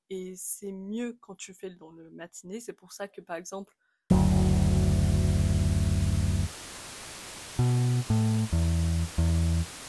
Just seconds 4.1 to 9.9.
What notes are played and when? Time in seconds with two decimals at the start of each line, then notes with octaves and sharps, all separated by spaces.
4.11 F#1 D2 F#3
7.59 B2
8.10 A2
8.52 E2
9.18 E2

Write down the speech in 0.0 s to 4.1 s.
Et c'est mieux quand tu fais dans le matinée, c'est pour ça que par exemple,